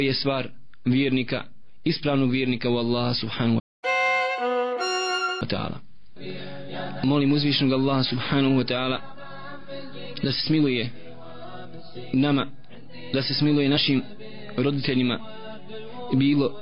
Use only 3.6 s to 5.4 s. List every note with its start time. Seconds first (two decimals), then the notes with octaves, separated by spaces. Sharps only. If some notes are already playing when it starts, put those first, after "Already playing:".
3.85 C5 F#5
4.41 B3
4.79 F#4 F6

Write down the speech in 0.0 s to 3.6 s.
je stvar vjernika ispravnog vjernika u Allaha subhanahu